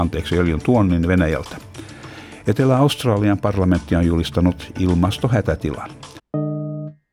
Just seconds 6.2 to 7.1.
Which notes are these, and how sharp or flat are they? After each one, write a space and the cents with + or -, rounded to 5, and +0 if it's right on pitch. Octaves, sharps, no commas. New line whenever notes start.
D3 +35 G#3 +0 D#5 +0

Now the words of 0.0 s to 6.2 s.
anteeksi, öljyn tuonnin Venäjältä. Etelä-Australian parlamentti on julistanut ilmastohätätilan